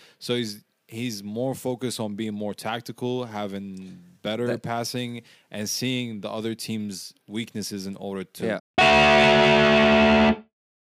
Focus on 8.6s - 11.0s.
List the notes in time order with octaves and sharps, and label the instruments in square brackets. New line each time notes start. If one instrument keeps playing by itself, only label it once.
[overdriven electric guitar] A3 F#4